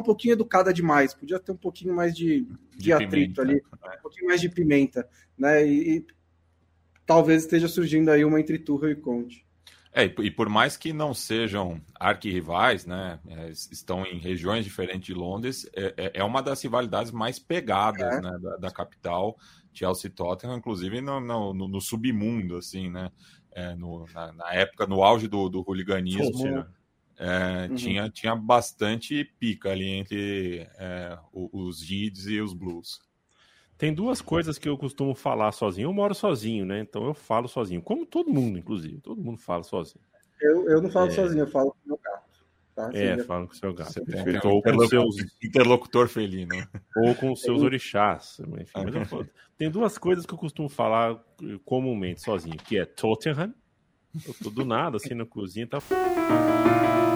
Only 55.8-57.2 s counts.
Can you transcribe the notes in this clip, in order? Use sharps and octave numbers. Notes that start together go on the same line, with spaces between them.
F#4
F4
E4
A#2 D#4
E4
A#2 F4
E4
F4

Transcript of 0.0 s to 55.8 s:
um pouquinho educada demais. Podia ter um pouquinho mais de, de, de atrito pimenta, ali, né? um pouquinho mais de pimenta, né? E, e, talvez esteja surgindo aí uma entre Tuchel e Conte. É, e por mais que não sejam arquirrivais, né, é, estão em regiões diferentes de Londres, é, é, é uma das rivalidades mais pegadas é. né, da, da, capital, Chelsea Tottenham, inclusive no, no, no submundo, assim, né, é, no, na, na, época, no auge do, do hooliganismo, é, uhum. tinha, tinha bastante pica ali entre os Reds e os Blues. Tem duas coisas que eu costumo falar sozinho. Eu moro sozinho, né? Então eu falo sozinho. Como todo mundo, inclusive. Todo mundo fala sozinho. Eu, eu não falo é... sozinho, eu falo com meu gato. Tá? É, falo com seu gato. Perfeito. Ou com seus interlocutor felino. Ou com seus orixás. Enfim, mas falo... Tem duas coisas que eu costumo falar comumente sozinho, que é Tottenham. Eu tô do nada, assim, na cozinha, tá